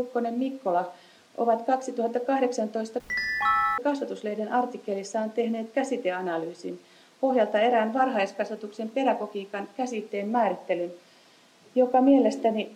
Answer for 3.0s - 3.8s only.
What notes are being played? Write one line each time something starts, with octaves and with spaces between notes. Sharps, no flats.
B6
A6
G#5 C#6 E6